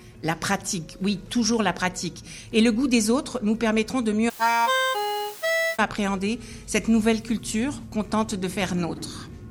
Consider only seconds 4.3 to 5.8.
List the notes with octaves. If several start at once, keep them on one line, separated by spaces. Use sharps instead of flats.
A#3
C5
G#4
E5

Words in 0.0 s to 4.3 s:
la pratique, oui, toujours la pratique, et le goût des autres nous permettront de mieux